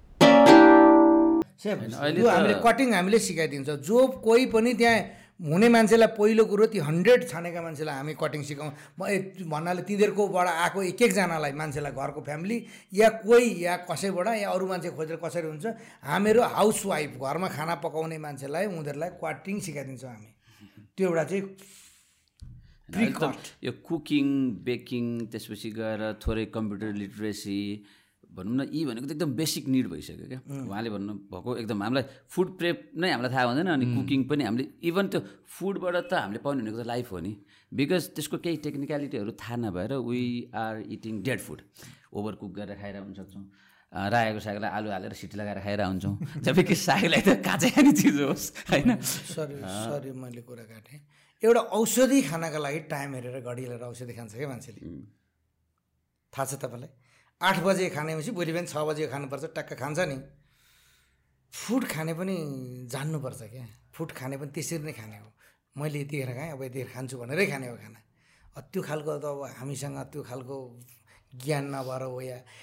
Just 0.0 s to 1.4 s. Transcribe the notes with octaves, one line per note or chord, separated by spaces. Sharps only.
A#3 C#4 D5 E5
A#3 D4 E4 G4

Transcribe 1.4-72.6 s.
सेफ। त्यो हामीले कटिङ हामीले सिकाइदिन्छ। जो कोही पनि त्यहाँ हुने मान्छेलाई पहिलो कुरो ती हन्ड्रेड छानेका मान्छेलाई हामी कटिङ सिकाउँ। भन्नाले तिनीहरूकोबाट आएको एक एकजनालाई मान्छेलाई घरको फ्यामिली या कोही या कसैबाट या अरू मान्छे खोजेर कसरी हुन्छ हामीहरू हाउसवाइफ घरमा खाना पकाउने मान्छेलाई उनीहरूलाई क्वाटिङ सिकाइदिन्छौँ हामी। त्यो एउटा चाहिँ यो कुकिङ बेकिङ त्यसपछि गएर थोरै कम्प्युटर लिटरेसी भनौँ न यी भनेको त एकदम बेसिक निड भइसक्यो क्या। उहाँले भन्नुभएको एकदम हामीलाई फुड प्रेप नै हामीलाई थाहा हुँदैन अनि कुकिङ पनि हामीले इभन त्यो फुडबाट त हामीले पाउने भनेको त लाइफ हो नि। बिकज त्यसको केही टेक्निकलिटीहरू थाहा नभएर we are eating dead food overcook गरेर खाएर हुन सक्छौँ रायोको सागलाई आलु हालेर सिटी लगाएर खाएर हुन्छौँ। जबकि सागलाई त काँचै खाने चिज होस् होइन? सरी सरी मैले कुरा काटेँ। एउटा औषधि खानाको लागि टाइम हेरेर घडी हेरेर औषधि खान्छ क्या मान्छेले। थाहा छ तपाईँलाई? आठ बजे खाने भनेपछि भोलि बिहान छ बजे खानुपर्छ टक्क खान्छ नि। फुड खाने पनि जान्नुपर्छ क्या। फुड खाने पनि त्यसरी नै खाने हो। मैले यतिखेर खाएँ अब यतिखेर खान्छु भनेरै खाने हो खाना। त्यो खालको त अब हामीसँग त्यो खालको ज्ञान नभएर हो या